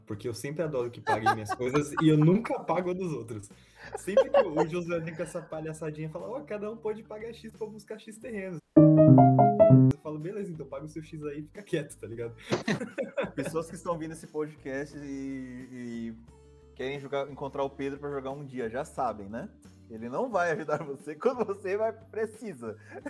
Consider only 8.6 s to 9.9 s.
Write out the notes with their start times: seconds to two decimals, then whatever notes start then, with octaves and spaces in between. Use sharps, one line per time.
8.76 D#3 D5
8.97 D#5
9.07 C3
9.18 F5
9.39 G#3 F5
9.60 E5
9.70 C3